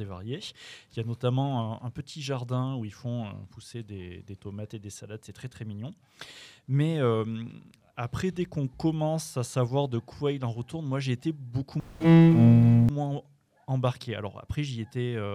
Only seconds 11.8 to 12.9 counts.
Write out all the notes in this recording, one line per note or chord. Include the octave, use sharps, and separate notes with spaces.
E3
A#2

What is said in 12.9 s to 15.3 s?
moins embarqué. Alors après, j'y étais